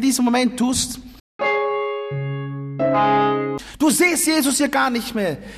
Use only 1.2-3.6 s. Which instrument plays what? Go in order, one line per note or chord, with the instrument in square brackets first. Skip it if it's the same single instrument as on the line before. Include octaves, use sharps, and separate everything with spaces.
[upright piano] G#4 C#5 C7
[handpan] C#3
[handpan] C#4 D#4 C5 [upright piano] E5
[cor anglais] G#3 [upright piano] G#4
[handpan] D#5